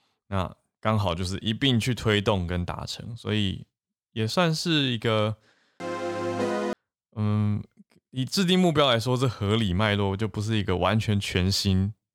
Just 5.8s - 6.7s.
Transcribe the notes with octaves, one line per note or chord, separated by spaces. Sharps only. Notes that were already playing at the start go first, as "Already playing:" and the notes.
Already playing: G#2 F3 C4 F4 C5
G#3 B3 F4 B4 D#5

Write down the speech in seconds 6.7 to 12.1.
嗯，以制定目标来说，是合理脉络就不是一个完全全新